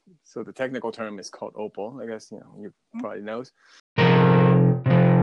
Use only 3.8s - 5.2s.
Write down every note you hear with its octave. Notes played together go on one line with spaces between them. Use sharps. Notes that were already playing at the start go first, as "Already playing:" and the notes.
C3 F3 A#4
C3 F3